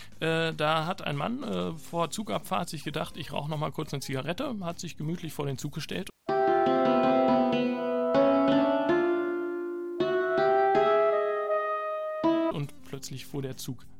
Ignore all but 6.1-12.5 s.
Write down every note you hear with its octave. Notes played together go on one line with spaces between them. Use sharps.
G4 E5
F4
C4
B3
C4
B3
B3
E5
C#4
C#4 D4
F4
F#4 E5
G4
G#4 E5
D#5
D#5
E4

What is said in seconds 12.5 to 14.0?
und plötzlich fuhr der Zug